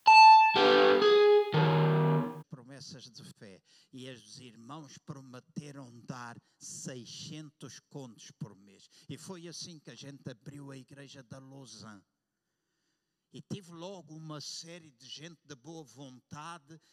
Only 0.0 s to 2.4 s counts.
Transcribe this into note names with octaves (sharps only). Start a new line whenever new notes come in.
A5
G3 B3
G#4
D#3 B3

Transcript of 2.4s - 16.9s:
promessas de fé. E os irmãos prometeram dar 600 contos por mês. E foi assim que a gente abriu a igreja da Lausanne e tive logo uma série de gente de boa vontade